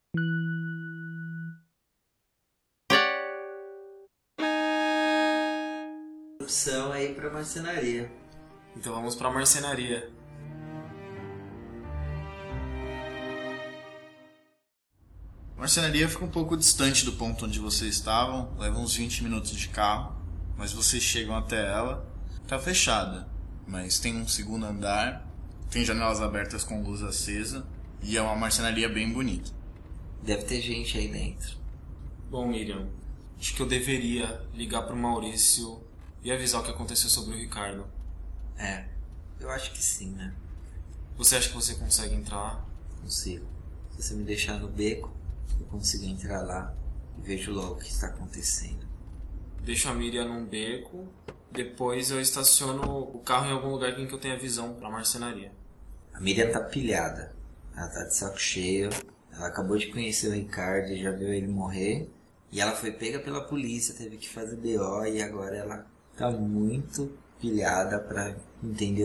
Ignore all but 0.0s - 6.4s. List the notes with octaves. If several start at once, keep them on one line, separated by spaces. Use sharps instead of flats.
E3 F#6
G4 C#5 D5 F#5
D#4 G#5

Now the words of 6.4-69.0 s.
opção é ir pra marcenaria. Então vamos pra marcenaria. A marcenaria fica um pouco distante do ponto onde vocês estavam, leva uns 20 minutos de carro, mas vocês chegam até ela. Tá fechada, mas tem um segundo andar, tem janelas abertas com luz acesa e é uma marcenaria bem bonita. Deve ter gente aí dentro. Bom, Miriam, acho que eu deveria ligar pro Maurício e avisar o que aconteceu sobre o Ricardo. É, eu acho que sim, né? Você acha que você consegue entrar lá? Consigo. Se você me deixar no beco, eu consigo entrar lá e vejo logo o que está acontecendo. Deixo a Miriam num beco, depois eu estaciono o carro em algum lugar em que eu tenha visão pra marcenaria. A Miriam tá pilhada. Ela tá de saco cheio. Ela acabou de conhecer o Ricardo e já viu ele morrer. E ela foi pega pela polícia, teve que fazer BO e agora ela tá muito pilhada pra entender